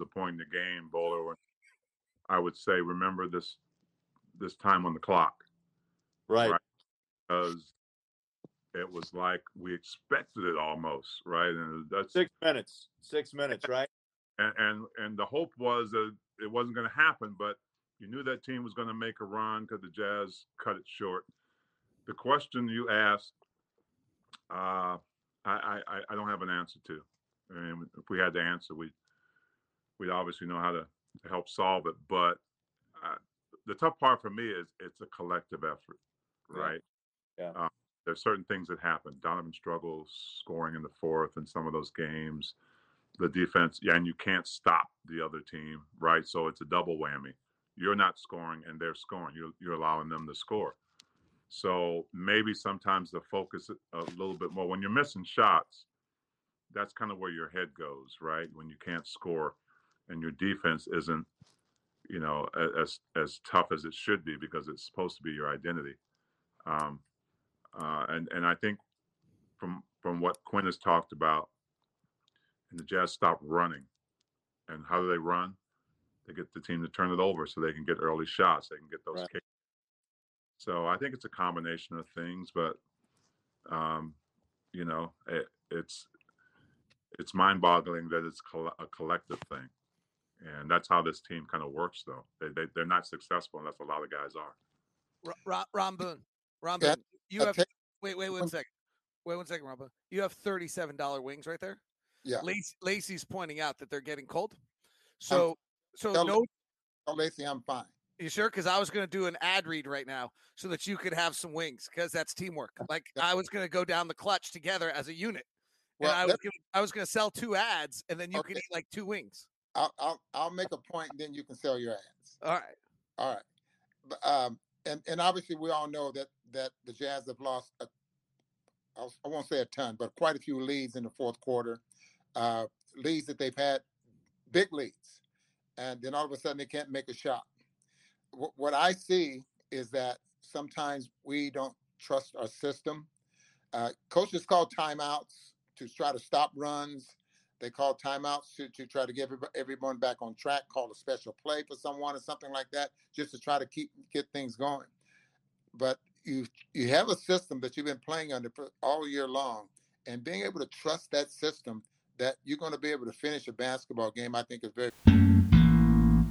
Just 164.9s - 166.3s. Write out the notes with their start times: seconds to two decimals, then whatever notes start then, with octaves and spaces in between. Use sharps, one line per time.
165.07 F#2 A3 A#3 C#4
165.52 A1 E3 A3 A#3